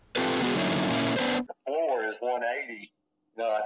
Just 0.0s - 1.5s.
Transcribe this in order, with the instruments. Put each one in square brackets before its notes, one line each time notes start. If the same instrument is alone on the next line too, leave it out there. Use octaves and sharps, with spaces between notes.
[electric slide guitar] C4 F4 G4 A4 B4
D3 B3 F#4 G#4
D3 F#3 A#3 C#4 D#4 E4
A#2 A#3 C#4 E4
B3 D4 B4 C5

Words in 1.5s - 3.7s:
the floor is 180. You know, I